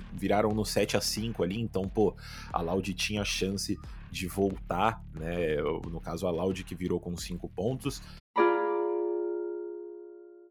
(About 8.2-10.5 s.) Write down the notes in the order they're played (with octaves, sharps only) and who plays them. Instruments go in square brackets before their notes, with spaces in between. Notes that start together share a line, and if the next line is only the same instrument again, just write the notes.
[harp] F4 G#4 D5 A#5 B5